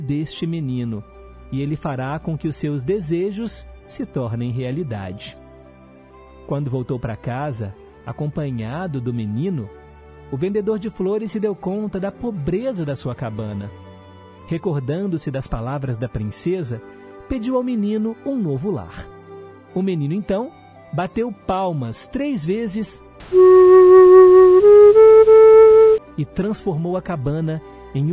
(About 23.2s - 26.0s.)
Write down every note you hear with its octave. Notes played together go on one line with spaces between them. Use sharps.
F#4
G#4
A4
A4